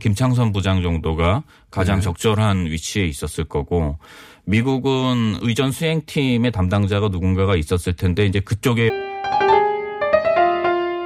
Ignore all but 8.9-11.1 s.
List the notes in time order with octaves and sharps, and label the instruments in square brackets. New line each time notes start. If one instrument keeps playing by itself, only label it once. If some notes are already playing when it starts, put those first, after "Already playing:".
Already playing: [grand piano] G4 G5
G5
G#5
G4 G5
A5
G#4 G#5
D5
D#5
E5
F4 F5
F4 F5